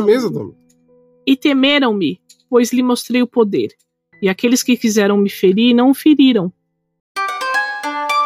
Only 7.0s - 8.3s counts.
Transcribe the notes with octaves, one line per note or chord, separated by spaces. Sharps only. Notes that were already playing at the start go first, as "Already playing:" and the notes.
G4
F#5
C5
G#5
D4
D6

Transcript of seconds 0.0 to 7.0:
mesa, Dom. E temeram-me, pois lhe mostrei o poder. E aqueles que quiseram me ferir não o feriram.